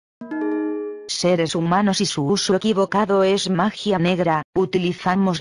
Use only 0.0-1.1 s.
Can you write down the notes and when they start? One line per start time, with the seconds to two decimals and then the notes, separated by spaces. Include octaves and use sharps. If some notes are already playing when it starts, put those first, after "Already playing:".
0.21 A#3
0.31 D#4
0.41 G#4
0.52 G#4